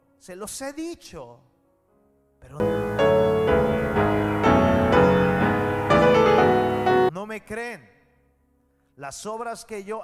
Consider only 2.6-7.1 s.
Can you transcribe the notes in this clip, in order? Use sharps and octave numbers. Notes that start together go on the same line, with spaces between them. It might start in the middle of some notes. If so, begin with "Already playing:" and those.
Already playing: A1 G#2 G#3 B4
F#2 D3 A3 C#5
E1 D2 C#3 B4
G#1 G#2 G#3
F#1 E2 B2 A3 C#4 A4
F#1 F#2 C#3 B4
G#2 G#3 B3
D2 C#3 E3 G#3 B3 D5
B4
A4
G#4
G#2 E3 B3 F#4
C#3 F#3 B3 F#4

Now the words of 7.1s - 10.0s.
no me creen. Las obras que yo